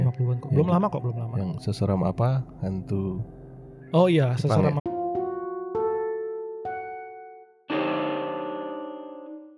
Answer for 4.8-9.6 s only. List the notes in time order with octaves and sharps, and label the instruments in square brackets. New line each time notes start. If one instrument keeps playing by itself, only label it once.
[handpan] F4
F#4
A4
F#5
[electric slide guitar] D4 D#4 G4 A#4 C5 C#5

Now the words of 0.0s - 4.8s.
50-an kok. Yang- Belum lama kok, belum lama. Yang seseram apa hantu Oh iya, seseram ya?